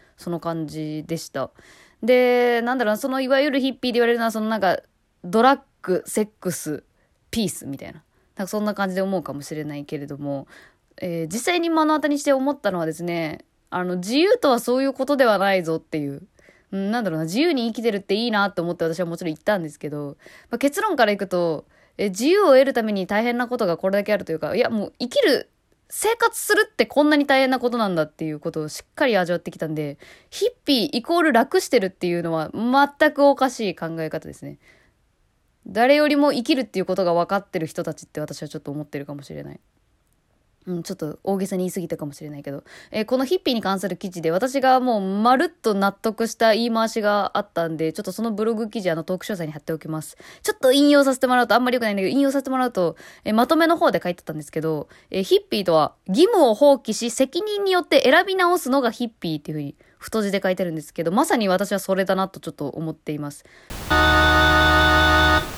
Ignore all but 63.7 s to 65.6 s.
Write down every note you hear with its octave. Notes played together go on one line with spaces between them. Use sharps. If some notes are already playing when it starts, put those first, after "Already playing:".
D#2 D#4 F#4 A5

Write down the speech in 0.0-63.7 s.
その感じでした。で、なんだろう、そのいわゆるヒッピーで言われるのは、そのなんか、ドラッグ、セックス、ピースみたいな。なんかそんな感じで思うかもしれないけれども、えー実際に目の当たりにして思ったのはですね、あの、自由とはそういうことではないぞっていう。うんなんだろうな、自由に生きてるっていいなって思って私はもちろん言ったんですけど、まあ、結論からいくと、え自由を得るために大変なことがこれだけあるというか、いやもう生きる、生活するってこんなに大変なことなんだっていうことをしっかり味わってきたんで、ヒッピーイコール楽してるっていうのは全くおかしい考え方ですね。誰よりも生きるっていうことが分かってる人たちって私はちょっと思ってるかもしれない。うん、ちょっと大げさに言い過ぎたかもしれないけど、えーこのヒッピーに関する記事で私がもうまるっと納得した言い回しがあったんで、ちょっとそのブログ記事あのトーク詳細に貼っておきます。ちょっと引用させてもらうと、あんまり良くないんだけど、引用させてもらうと、えーまとめの方で書いてたんですけど、えーヒッピーとは義務を放棄し責任によって選び直すのがヒッピーっていうふうに太字で書いてるんですけど、まさに私はそれだなとちょっと思っています。